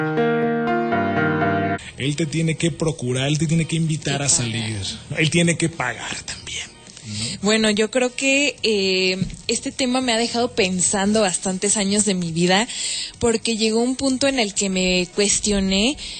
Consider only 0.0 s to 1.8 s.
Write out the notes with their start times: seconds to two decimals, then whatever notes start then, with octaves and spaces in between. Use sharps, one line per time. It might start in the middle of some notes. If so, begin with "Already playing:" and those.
Already playing: D#3
0.17 A#3
0.42 A#3
0.67 F4
0.92 G2
1.16 D#3
1.41 G2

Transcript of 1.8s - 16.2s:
él te tiene que procurar, él te tiene que invitar a salir, él tiene que pagar también. ¿No? Bueno, yo creo que eh, este tema me ha dejado pensando bastantes años de mi vida porque llegó un punto en el que me cuestioné